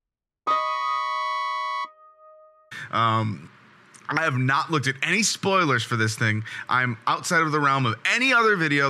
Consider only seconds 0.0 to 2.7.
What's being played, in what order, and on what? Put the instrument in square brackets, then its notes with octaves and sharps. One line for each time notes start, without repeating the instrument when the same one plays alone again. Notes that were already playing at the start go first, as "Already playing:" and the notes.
[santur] D#5 D#6 [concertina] B5 C#6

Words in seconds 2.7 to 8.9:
Um, I have not looked at any spoilers for this thing. I'm outside of the realm of any other video.